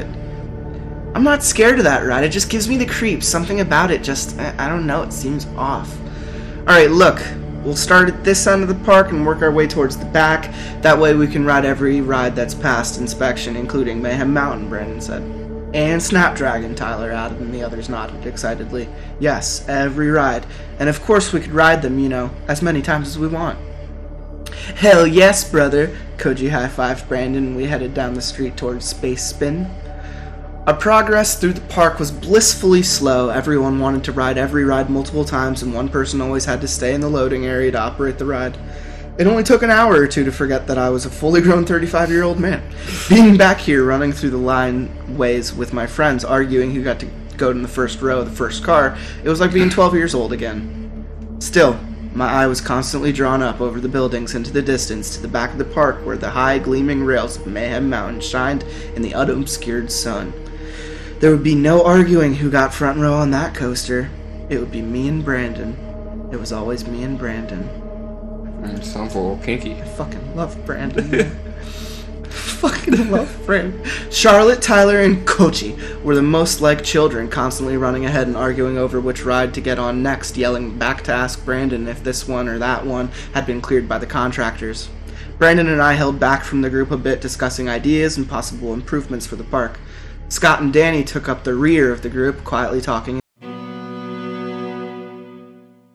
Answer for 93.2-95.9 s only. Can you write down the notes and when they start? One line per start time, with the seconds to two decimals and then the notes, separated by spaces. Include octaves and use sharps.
93.40 A#2 F#3 B3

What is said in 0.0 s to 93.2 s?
it. I'm not scared of that ride. It just gives me the creeps. Something about it just, I, don't know, it seems off. Alright, look. We'll start at this end of the park and work our way towards the back. That way we can ride every ride that's passed inspection, including Mayhem Mountain, Brandon said. And Snapdragon, Tyler added, and the others nodded excitedly. Yes, every ride. And of course we could ride them, you know, as many times as we want. Hell yes, brother! Koji high fived Brandon and we headed down the street towards Space Spin. Our progress through the park was blissfully slow. Everyone wanted to ride every ride multiple times, and one person always had to stay in the loading area to operate the ride. It only took an hour or two to forget that I was a fully grown 35 year old man. Being back here, running through the line ways with my friends, arguing who got to go in the first row of the first car, it was like being 12 years old again. Still, my eye was constantly drawn up over the buildings into the distance to the back of the park where the high gleaming rails of Mayhem Mountain shined in the unobscured sun. There would be no arguing who got front row on that coaster. It would be me and Brandon. It was always me and Brandon. Mm, sounds a little kinky. I fucking love Brandon. fucking love Brandon. Charlotte, Tyler, and Koji were the most like children, constantly running ahead and arguing over which ride to get on next, yelling back to ask Brandon if this one or that one had been cleared by the contractors. Brandon and I held back from the group a bit, discussing ideas and possible improvements for the park. Scott and Danny took up the rear of the group, quietly talking